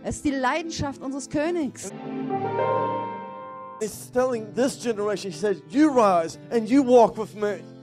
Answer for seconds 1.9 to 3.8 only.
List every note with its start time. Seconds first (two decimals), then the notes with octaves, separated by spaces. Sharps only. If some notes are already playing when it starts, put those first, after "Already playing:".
Already playing: D#2 D3 A3 C4 G4
2.30 A2 G3 D4 G4 A4
2.44 A#4
2.59 C5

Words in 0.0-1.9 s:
Es ist die Leidenschaft unseres And Königs.